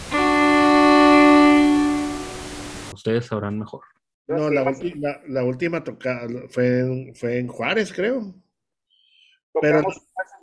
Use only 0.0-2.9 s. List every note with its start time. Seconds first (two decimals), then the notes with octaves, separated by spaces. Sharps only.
0.12 D4 F#4